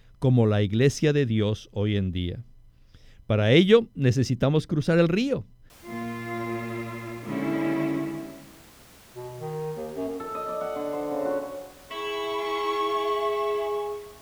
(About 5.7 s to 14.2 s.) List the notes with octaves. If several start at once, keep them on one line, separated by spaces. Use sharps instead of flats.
A#2 F4
D#2 D3 G3 G#3 C#4 E4
B2
D#3
D#2
F#2
A4
D#5
D5
F#5
D3
C5
C#3
F#4
E4 G#4 C#6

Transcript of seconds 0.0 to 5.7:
como la iglesia de Dios hoy en día. Para ello necesitamos cruzar el río